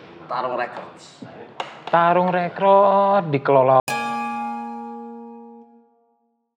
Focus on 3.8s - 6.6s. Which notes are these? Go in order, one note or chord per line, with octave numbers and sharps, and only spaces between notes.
A#3 G#5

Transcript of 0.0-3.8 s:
Tarung Records Tarung Rekrut dikelola